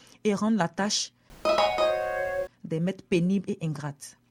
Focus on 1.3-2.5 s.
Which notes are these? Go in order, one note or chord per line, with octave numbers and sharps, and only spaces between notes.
D#5 E5
C#5 D#5 F#5 G#5
F#4 C5 C#5 D#5